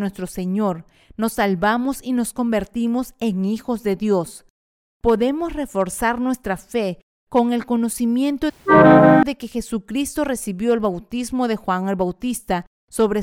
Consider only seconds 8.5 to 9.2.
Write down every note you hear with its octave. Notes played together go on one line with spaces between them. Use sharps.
D2 D3 F3 G#3 D#4 G4
C4 D#4
C4 D#4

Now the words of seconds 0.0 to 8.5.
nuestro Señor, nos salvamos y nos convertimos en hijos de Dios. Podemos reforzar nuestra fe con el conocimiento